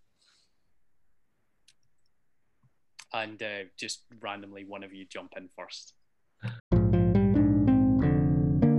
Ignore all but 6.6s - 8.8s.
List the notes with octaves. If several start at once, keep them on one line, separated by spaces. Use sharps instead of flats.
A#1 G#2 F3
F3
G3
A#1 G#2 D4
C4
F1 F2 D3
D3 A#3